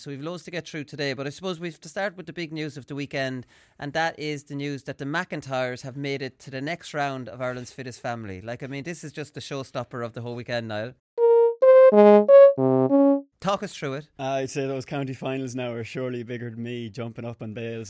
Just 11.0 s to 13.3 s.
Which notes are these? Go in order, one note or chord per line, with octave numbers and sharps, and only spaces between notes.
A#4
C5
G#3
C#5
C3
C#4